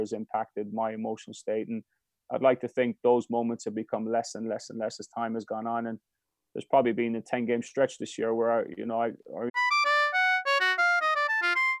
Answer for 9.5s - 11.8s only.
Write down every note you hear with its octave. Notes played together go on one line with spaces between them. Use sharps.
B5
D6
D5
F#5
C#5
F#4
F5
D#5
D5
A5
F4
C6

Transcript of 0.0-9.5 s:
has impacted my emotional state. And I'd like to think those moments have become less and less and less as time has gone on. And there's probably been a 10 game stretch this year where I, you know, I, or